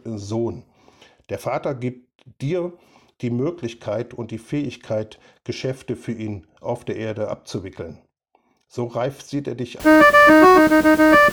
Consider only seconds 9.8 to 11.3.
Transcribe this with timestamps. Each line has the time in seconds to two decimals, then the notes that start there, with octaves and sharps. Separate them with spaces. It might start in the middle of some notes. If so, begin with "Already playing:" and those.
9.85 D#4
10.00 D5
10.13 D5
10.28 D#4
10.42 F#4
10.56 D#4
10.70 D#4
10.84 D#4
10.98 D#4
11.12 D5